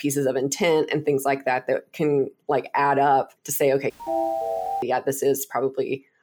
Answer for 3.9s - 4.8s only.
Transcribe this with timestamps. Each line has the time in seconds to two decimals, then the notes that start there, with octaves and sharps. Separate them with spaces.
4.00 A#5
4.06 E4 E5 G5
4.41 A#4 C#5 E5
4.56 F#5
4.66 G5